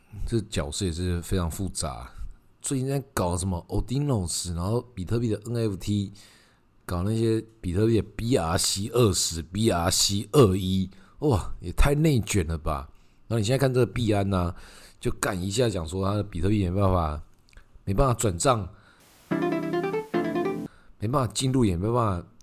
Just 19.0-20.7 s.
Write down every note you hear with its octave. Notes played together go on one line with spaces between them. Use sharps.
E2 C3 G3 D4 E4
F4
E4
E4
F4
G4
A4
F2 C3 E3 A3 D4 F4
E4
F4
G4